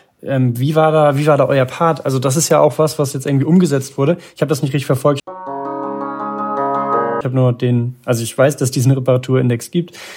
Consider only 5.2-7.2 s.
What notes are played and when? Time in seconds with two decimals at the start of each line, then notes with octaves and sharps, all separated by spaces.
5.27 F#3
5.46 C#3
5.65 D#4
5.83 G#3
6.01 C#4
6.19 G#3
6.38 G#3
6.57 C#3
6.74 G#3
6.93 A#2